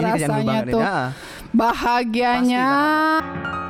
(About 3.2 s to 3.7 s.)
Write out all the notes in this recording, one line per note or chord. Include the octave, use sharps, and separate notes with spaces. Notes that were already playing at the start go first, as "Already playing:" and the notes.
Already playing: F2 C#4 D#6
F2
F6
D#6